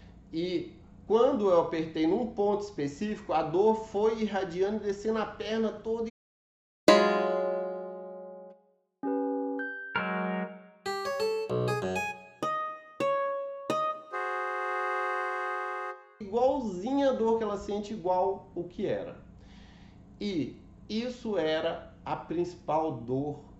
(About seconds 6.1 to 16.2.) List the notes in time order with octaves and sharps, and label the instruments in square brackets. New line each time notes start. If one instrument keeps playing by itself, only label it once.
[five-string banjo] F#3 G#3 F4 B5
[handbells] C#4 G4 B4
G6
[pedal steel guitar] F#3 G#3 A#4
[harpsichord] G4
C#5
A4
B1
G#4
F#2
G#5
[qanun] D#5
C#5
D#5
[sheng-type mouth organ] F#4 G#4 C5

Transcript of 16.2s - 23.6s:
igualzinha a dor que ela sente, igual o que era. E isso era a principal dor